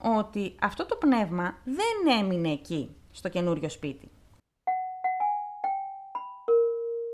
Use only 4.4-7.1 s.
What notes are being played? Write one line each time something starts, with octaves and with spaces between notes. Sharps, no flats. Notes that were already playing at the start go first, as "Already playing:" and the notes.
F#5
F#5
G#5
G5
B5
A#4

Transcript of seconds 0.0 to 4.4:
ότι αυτό το πνεύμα δεν έμεινε εκεί, στο καινούριο σπίτι.